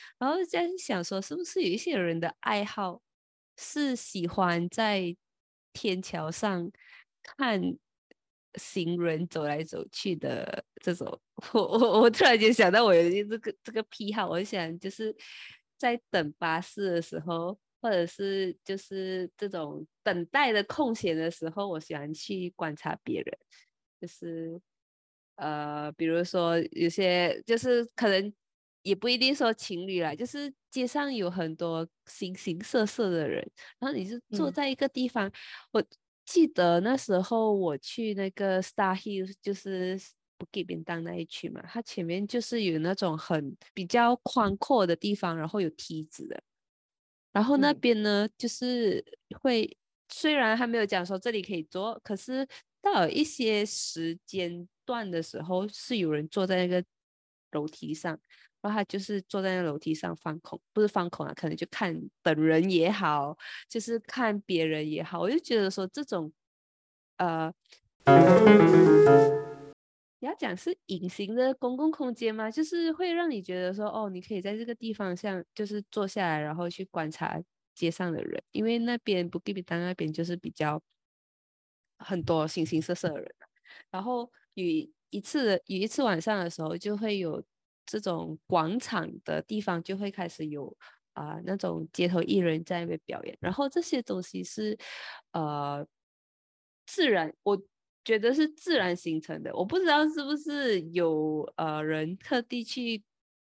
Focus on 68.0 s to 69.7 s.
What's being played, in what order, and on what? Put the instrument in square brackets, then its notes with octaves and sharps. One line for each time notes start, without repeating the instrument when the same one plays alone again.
[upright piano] C#3 [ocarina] F#4
[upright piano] E3
[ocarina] C#5
[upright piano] F#3
[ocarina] C5
[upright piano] A3 [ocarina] A4
[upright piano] G#3 [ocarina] G#4
[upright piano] E3
[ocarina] F#4
[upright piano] E3
[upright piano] D#3 [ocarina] G#4
[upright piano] C#3 [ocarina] A4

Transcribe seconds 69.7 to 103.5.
你要讲是隐形的公共空间吗？就是会让你觉得说，哦，你可以在这个地方像就是坐下来，然后去观察街上的人，因为那边布吉比丹那边就是比较很多形形色色的人。然后有一次有一次晚上的时候，就会有。这种广场的地方就会开始有啊那种街头艺人在那边表演，然后这些东西是呃自然，我觉得是自然形成的，我不知道是不是有呃人特地去